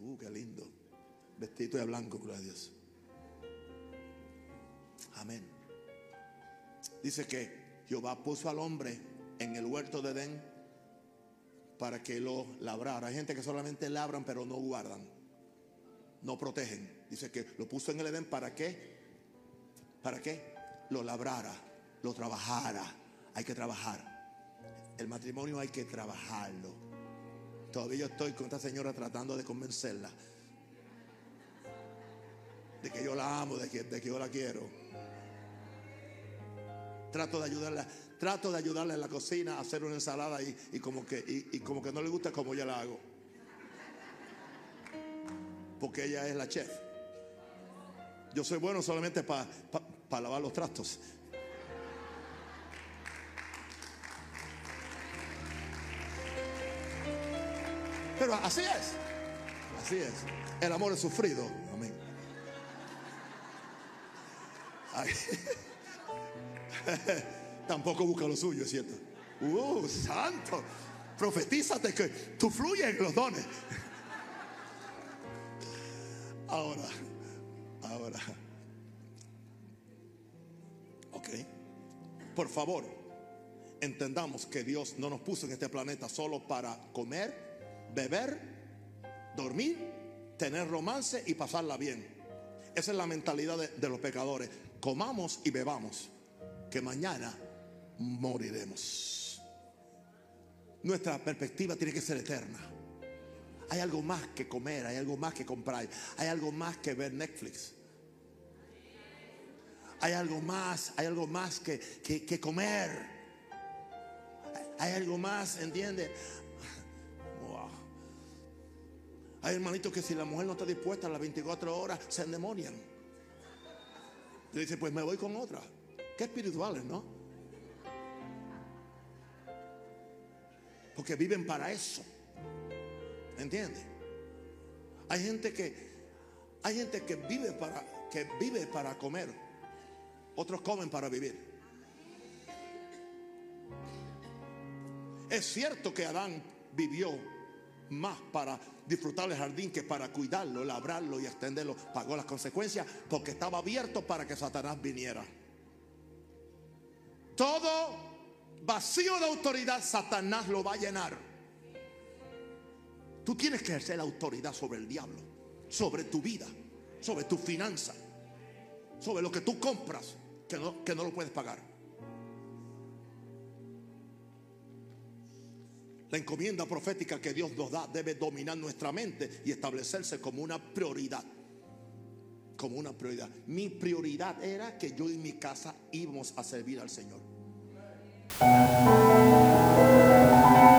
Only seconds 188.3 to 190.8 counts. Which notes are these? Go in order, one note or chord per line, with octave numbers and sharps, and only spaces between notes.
B2 D#5 F#5
B2
A3 G5 B5
B2 E5 G5
D#3 D#5 F#5
E2
B3 C5 E5
C5
B3 C5 E5
D#5 F#5
C3 D#5 F#5
F#5 A5
C3 G5 B5
F#5 A5